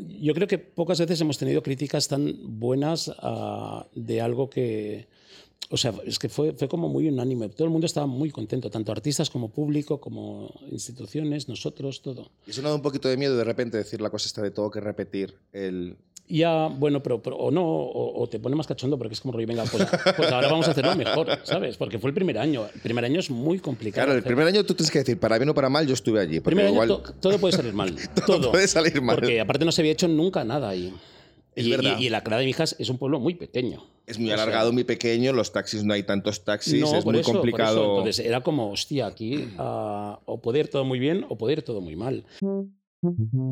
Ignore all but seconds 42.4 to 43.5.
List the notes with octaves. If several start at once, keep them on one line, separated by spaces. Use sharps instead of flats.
G3
F3
A2
C3